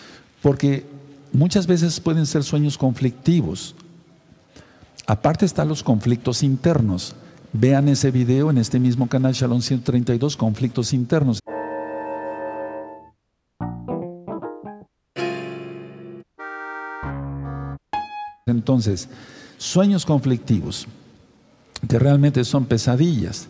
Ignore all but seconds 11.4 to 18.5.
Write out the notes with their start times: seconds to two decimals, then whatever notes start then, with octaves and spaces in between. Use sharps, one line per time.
11.47 D#2 A2 D#4 A5
13.61 A#1 D4 F#5 A#5
13.88 E3 G3 A#3 B3
14.02 F3
14.28 G3 A3 D#4 E4
14.42 D#4 F4 G#4 A#4
14.65 G#3 G5 G#5
15.16 C#2 F#2 A2 F4 F5 G#5
16.39 D#4 G4 A#4
17.03 C#2 C#3
17.43 A#3 B3
17.93 G#5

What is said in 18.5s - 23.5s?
Entonces, sueños conflictivos, que realmente son pesadillas.